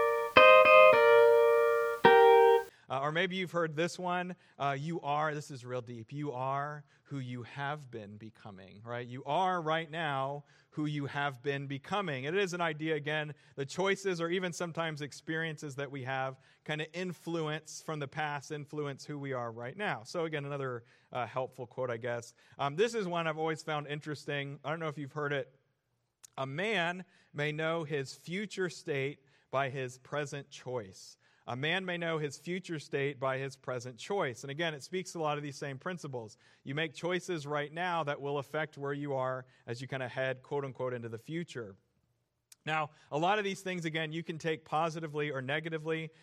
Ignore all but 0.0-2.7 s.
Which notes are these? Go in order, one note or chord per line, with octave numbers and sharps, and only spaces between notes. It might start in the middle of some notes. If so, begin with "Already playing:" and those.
Already playing: A#4 D5
C5 D#5
C5 D#5
A#4 D5
G4 A#4